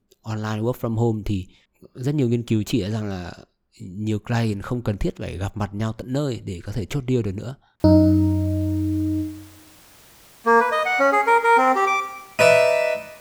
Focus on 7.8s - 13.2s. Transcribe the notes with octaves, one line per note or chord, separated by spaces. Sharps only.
F#2 D#4
A#3
B4
D#5
F#5
C#4
G#4
A#4
A#4
C4
G4
D6
D#4 B4 D5 E5